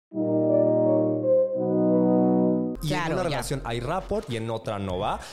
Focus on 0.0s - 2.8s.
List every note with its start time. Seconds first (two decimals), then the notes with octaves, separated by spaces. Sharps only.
0.14 A#2 G3 A#3 D#4
0.51 D5
0.86 C#5
1.21 C5
1.56 B2 F#3 B3 D#4
1.91 B4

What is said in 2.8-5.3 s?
Y Claro, en una ya. relación hay rapport y en otra no va.